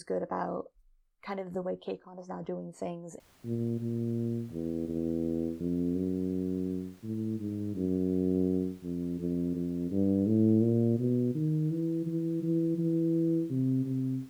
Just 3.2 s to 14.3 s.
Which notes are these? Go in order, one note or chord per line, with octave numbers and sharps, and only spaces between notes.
A#2
A#2
E2
E2
F2
F#2
A2
G#2
F#2
F2
F2
F2
G2
A2
A#2
B2
D#3
E3
E3
E3
E3
C3
C3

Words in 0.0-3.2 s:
good about kind of the way KCON is now doing things